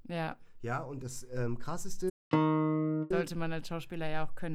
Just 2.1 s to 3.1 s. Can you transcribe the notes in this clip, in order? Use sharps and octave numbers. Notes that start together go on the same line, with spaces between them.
D#3